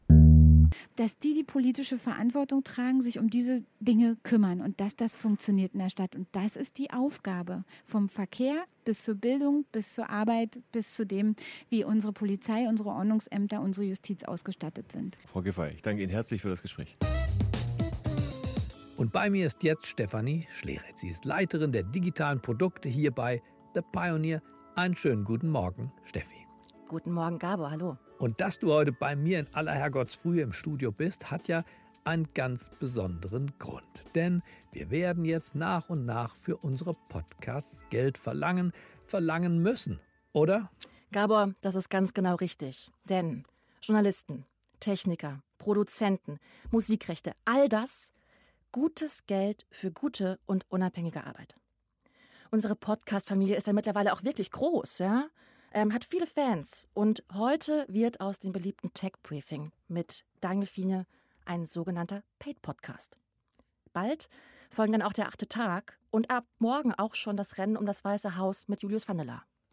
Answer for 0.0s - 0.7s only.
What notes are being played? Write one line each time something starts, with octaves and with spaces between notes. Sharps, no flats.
D#2